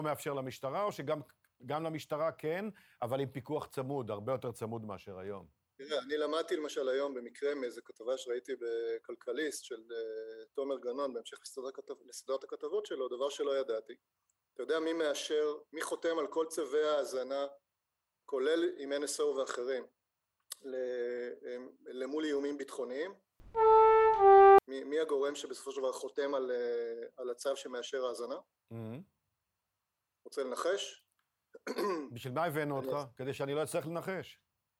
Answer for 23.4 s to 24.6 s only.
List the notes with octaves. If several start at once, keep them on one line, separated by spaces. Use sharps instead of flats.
A4
G4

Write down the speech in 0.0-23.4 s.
מאפשר למשטרה, או שגם למשטרה כן, אבל עם פיקוח צמוד, הרבה יותר צמוד מאשר היום? תראה, אני למדתי למשל היום במקרה מאיזה כתבה שראיתי בכלכליסט של uh, תומר גנון בהמשך לסדרת, הכתב, לסדרת הכתבות שלו, דבר שלא ידעתי. אתה יודע מי מאשר, מי חותם על כל צווי ההאזנה, כולל עם NSO ואחרים, למול איומים ביטחוניים?